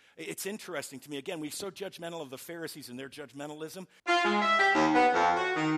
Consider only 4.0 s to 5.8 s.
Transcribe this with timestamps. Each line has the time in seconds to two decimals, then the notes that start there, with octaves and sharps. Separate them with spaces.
4.07 F4
4.25 G#3
4.42 E5
4.59 G4
4.75 D#2
4.94 B3
5.14 F2
5.36 F#4
5.55 D#3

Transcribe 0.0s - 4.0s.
It's interesting to me. Again, we're so judgmental of the Pharisees and their judgmentalism.